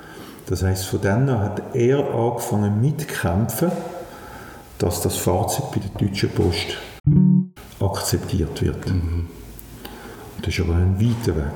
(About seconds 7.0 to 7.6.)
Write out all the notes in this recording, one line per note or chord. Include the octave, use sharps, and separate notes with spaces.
D3 E3 F#3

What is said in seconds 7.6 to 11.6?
akzeptiert wird. Mhm. Das war aber ein weiter Weg.